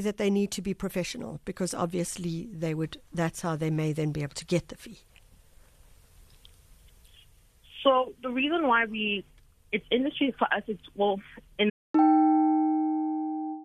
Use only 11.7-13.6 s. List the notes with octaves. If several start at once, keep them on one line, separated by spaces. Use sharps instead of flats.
D#4 G5